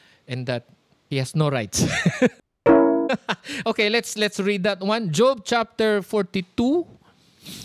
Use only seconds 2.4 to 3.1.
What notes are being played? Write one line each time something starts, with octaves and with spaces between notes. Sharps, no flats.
C#4 E4 A#4 C#5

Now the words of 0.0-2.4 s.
and that he has no rights.